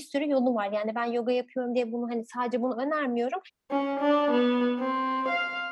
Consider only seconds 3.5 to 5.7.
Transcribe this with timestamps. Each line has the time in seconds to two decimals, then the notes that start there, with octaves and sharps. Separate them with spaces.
3.71 C#4
4.00 D4
4.31 B3
4.80 C4
5.29 F5